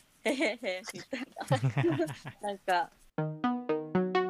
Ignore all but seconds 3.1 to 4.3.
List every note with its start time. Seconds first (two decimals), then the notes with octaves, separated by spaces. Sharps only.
3.18 D#3
3.44 B3
3.69 D#3
3.95 F#3
4.15 F#4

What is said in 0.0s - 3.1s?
へへへ」みたいな。なんか